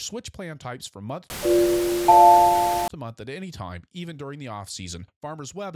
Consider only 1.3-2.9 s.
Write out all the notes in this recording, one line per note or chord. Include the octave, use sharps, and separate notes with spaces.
F4 B4 D5
F4 B4 D5 F5 A5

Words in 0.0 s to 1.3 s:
switch plans plan types from month